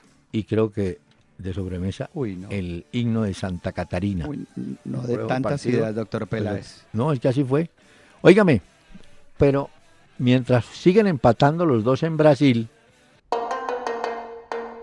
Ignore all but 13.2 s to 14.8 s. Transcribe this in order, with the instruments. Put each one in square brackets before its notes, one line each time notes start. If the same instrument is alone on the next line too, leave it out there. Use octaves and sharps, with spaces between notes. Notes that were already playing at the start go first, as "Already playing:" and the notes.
[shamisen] A#3
C4
B3
A#3
A#3
A#3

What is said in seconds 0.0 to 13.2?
y creo que de sobremesa Uy, no. el himno de Santa Catarina. Uy, no de tantas partido, ideas, doctor Peláez. No, es que así fue. Óigame, pero mientras siguen empatando los dos en Brasil,